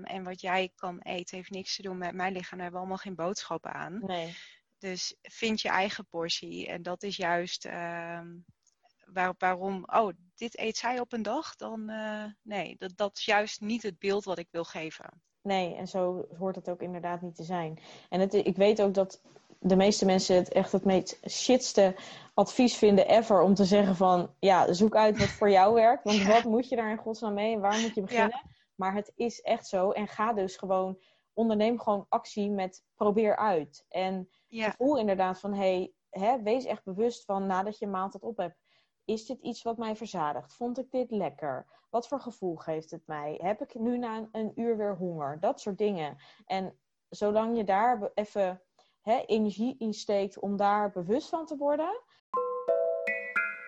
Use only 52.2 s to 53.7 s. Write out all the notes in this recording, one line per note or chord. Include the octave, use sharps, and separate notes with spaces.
B4 C6
B4 C#5 E5
B6 C#7 D#7
F6 F#6 G#6 C7 D7 D#7